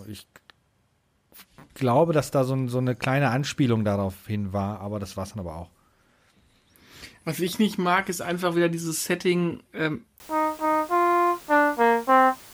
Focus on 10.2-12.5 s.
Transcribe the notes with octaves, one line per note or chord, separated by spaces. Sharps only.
D#4
D#4
F4
D4
A#3
C4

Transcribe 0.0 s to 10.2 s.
Ich glaube, dass da so, so eine kleine Anspielung darauf hin war, aber das war es dann aber auch. Was ich nicht mag, ist einfach wieder dieses Setting ähm,